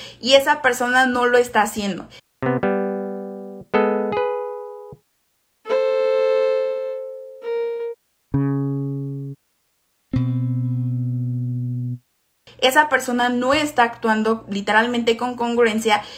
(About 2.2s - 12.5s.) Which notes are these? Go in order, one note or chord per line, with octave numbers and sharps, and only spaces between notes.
C3 B3
G3 B3
G#3 B3 A4 D#5
G#4 B4
A4 C5
A#4
C#3
B2 C4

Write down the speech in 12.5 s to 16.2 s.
Esa persona no está actuando literalmente con congruencia